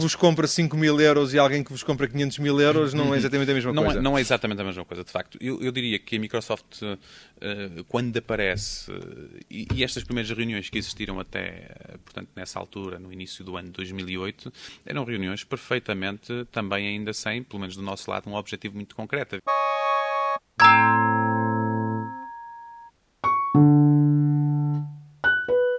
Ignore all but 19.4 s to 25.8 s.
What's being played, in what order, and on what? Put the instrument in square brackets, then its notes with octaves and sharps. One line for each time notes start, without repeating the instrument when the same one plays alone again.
[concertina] C#5 D#5 G#5 C#6 D#6
[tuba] A2 [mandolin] C4 E6 [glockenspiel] A#5 G#6
[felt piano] C#6
D3
F#6
B4